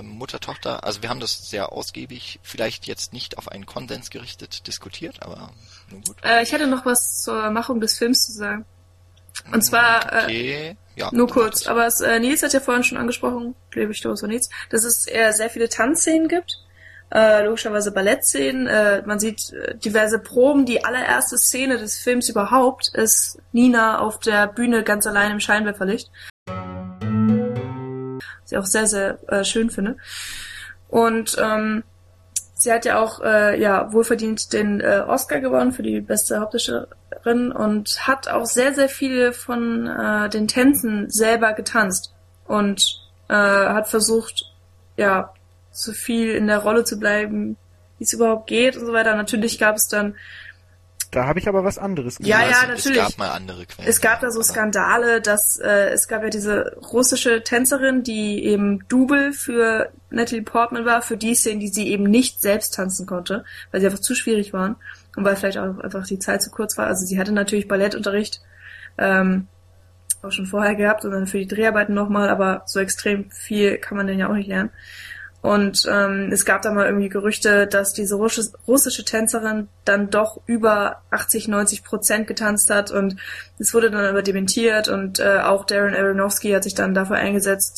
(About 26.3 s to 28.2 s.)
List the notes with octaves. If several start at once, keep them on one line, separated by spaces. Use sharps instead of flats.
F#2 F#3
A2 A3
B2 B3
C3 C4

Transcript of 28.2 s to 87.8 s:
was ich auch sehr, sehr äh, schön finde. Und ähm, sie hat ja auch äh, ja wohlverdient den äh, Oscar gewonnen für die beste Hauptdarstellerin und hat auch sehr sehr viele von äh, den Tänzen selber getanzt und äh, hat versucht ja so viel in der Rolle zu bleiben, wie es überhaupt geht und so weiter. Natürlich gab es dann da habe ich aber was anderes gesehen. Ja, ja, also, natürlich. Es gab mal andere Quellen. Es gab da so Skandale, dass äh, es gab ja diese russische Tänzerin, die eben Double für Natalie Portman war, für die Szenen, die sie eben nicht selbst tanzen konnte, weil sie einfach zu schwierig waren und weil vielleicht auch einfach die Zeit zu kurz war. Also sie hatte natürlich Ballettunterricht ähm, auch schon vorher gehabt und dann für die Dreharbeiten nochmal, aber so extrem viel kann man denn ja auch nicht lernen. Und ähm, es gab da mal irgendwie Gerüchte, dass diese russische Tänzerin dann doch über 80, 90 Prozent getanzt hat und es wurde dann aber dementiert und äh, auch Darren Aronofsky hat sich dann dafür eingesetzt,